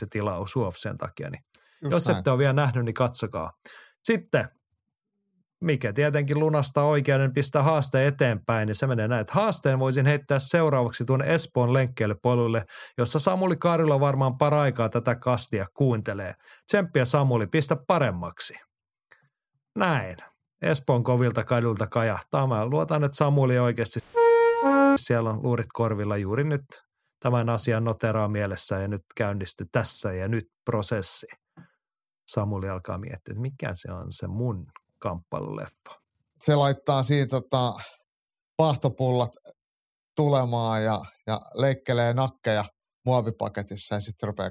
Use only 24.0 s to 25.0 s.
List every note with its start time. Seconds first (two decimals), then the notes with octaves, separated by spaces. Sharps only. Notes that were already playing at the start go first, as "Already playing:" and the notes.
24.16 A#4
24.63 C#4